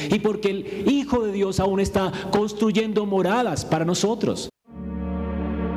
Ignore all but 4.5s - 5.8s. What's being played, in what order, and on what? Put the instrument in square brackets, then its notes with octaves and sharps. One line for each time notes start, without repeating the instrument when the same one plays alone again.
[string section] D2 D3 F#3 A#3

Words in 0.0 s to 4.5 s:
y porque el Hijo de Dios aún está construyendo moradas para nosotros.